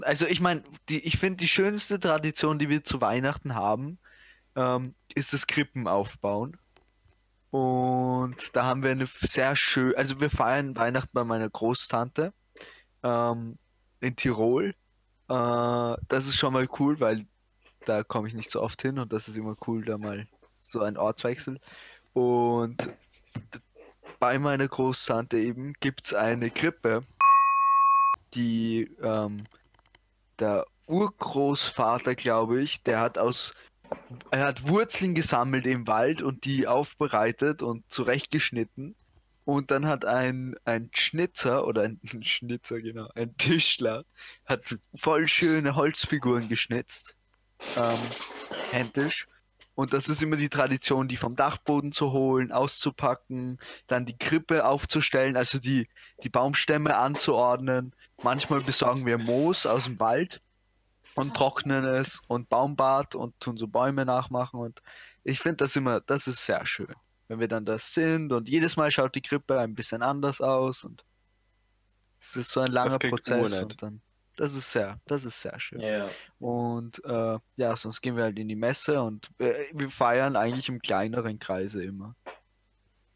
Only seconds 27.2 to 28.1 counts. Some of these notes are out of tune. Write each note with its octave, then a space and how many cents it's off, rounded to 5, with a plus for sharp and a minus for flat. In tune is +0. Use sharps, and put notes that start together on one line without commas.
C#6 -20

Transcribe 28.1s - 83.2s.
die ähm, der Urgroßvater, glaube ich, der hat aus er hat Wurzeln gesammelt im Wald und die aufbereitet und zurechtgeschnitten. Und dann hat ein, ein Schnitzer oder ein Schnitzer, genau, ein Tischler, hat voll schöne Holzfiguren geschnitzt. Ähm, händisch. Und das ist immer die Tradition, die vom Dachboden zu holen, auszupacken, dann die Krippe aufzustellen, also die, die Baumstämme anzuordnen. Manchmal besorgen wir Moos aus dem Wald und trocknen es und Baumbad und tun so Bäume nachmachen und ich finde das immer, das ist sehr schön, wenn wir dann das sind und jedes Mal schaut die Krippe ein bisschen anders aus und es ist so ein langer Prozess und dann, das ist sehr, das ist sehr schön. Ja. Und äh, ja, sonst gehen wir halt in die Messe und äh, wir feiern eigentlich im kleineren Kreise immer.